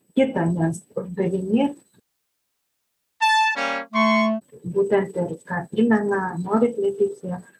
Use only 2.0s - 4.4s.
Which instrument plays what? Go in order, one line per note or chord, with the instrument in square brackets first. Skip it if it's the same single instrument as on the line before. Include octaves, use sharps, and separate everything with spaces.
[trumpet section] A5
G3 A#3 C#4
[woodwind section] A3 [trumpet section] C6 C#6